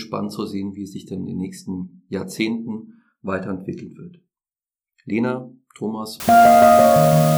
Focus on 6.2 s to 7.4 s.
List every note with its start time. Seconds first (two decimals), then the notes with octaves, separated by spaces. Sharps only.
6.28 A#3 F5
6.45 A#3 D#5
6.62 A#3 D#5
6.79 A#3 C#5
6.96 D#3
7.13 D#3